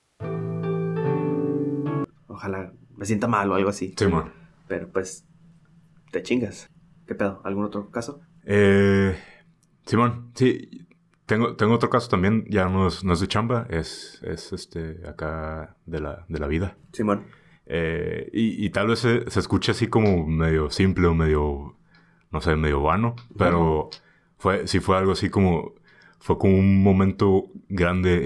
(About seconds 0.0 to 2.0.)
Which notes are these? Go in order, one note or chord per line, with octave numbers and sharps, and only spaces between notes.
A2 E3 B3 G4
G4
A4
C#3 F#3 B3 D4 G4
D3 G3 C#4 E4